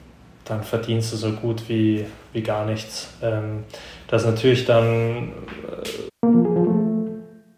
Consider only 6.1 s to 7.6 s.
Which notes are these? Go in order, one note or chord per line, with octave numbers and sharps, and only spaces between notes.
A#3
F3
G#4
F3
A3